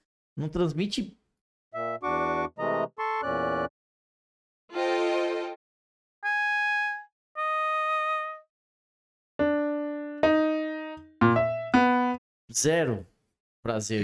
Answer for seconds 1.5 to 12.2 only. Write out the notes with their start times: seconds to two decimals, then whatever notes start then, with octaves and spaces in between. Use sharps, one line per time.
1.74 A#2 E5
2.03 E2 D4 F#4 C#6 D6
2.59 C3 E3 G#3 A3 D#5 A#5
2.99 A4 A5 C6 C#6
3.23 E2 A#2 C#4 D5 F#6
4.74 F4 A4 C5 D#5 G5
6.24 G#5
7.38 D#5
9.39 D4
10.23 D#4
11.21 A#2
11.36 E5
11.74 B3